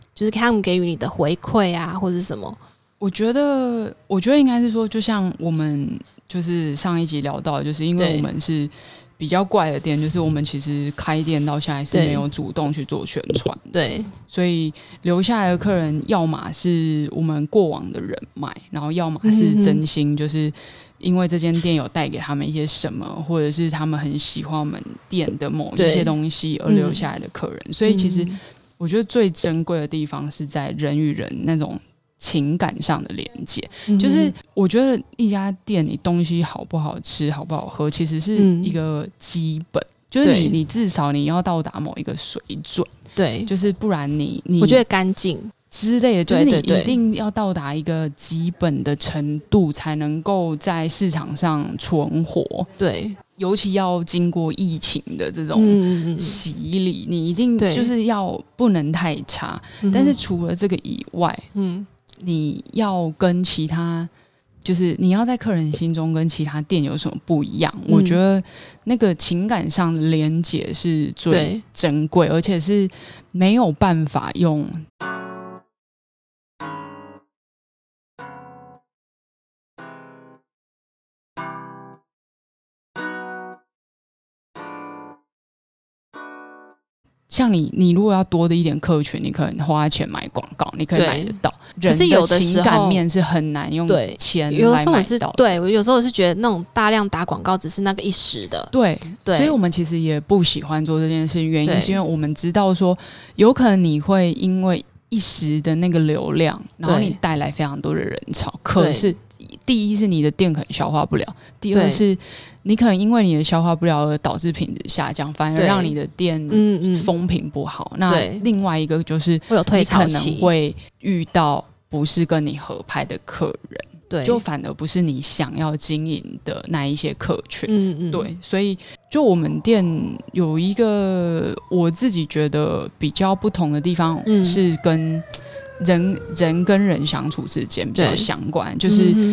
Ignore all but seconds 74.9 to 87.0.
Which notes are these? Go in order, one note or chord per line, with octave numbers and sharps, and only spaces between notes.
A#2 F#3 A3 C#4
G2 D#3 G#3 C#4
F2 C#3 G#3 B3
C3 E3 G#3 C4
C3 E3 G3
F#3 B3 D#4 F#4
A2 F3 G#3 B3 D4
A3 D4 F#4 B4 D#5